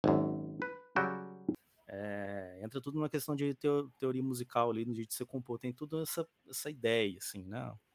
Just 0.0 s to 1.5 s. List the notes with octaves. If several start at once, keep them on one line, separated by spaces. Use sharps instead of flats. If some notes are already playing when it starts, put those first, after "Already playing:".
G#1 F#2
B4
C#3 F#3 G3 F#4 G5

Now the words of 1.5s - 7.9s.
É, entra tudo numa questão de teoria musical ali, no jeito de você compor, tem tudo essa, essa ideia, assim, né?